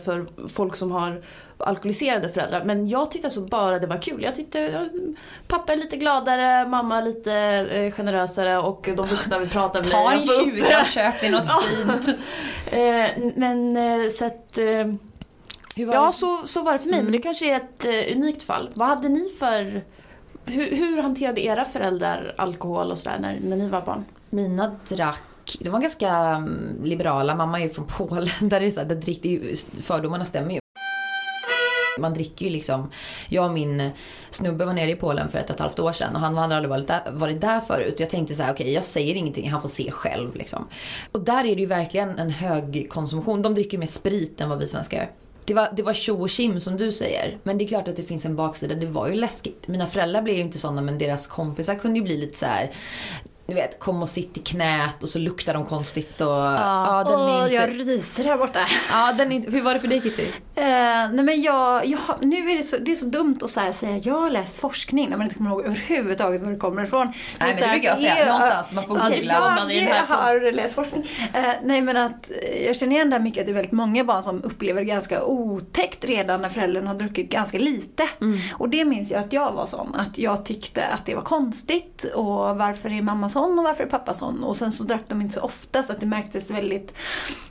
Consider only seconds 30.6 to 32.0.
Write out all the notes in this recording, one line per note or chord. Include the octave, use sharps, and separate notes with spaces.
G5
B4 E5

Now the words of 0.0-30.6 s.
för folk som har alkoholiserade föräldrar. Men jag tyckte alltså bara det var kul. Jag tyckte pappa är lite gladare, mamma lite eh, generösare och de vuxna vill prata med Ta mig. en upp- 20 och köp dig något fint. Eh, men eh, så att... Ja, så, så var det för mig. Men det kanske är ett eh, unikt fall. Vad hade ni för... Hur, hur hanterade era föräldrar alkohol och sådär när, när ni var barn? Mina drack de var ganska mm, liberala. Mamma är ju från Polen. Där är så här, där dricker ju, fördomarna stämmer ju.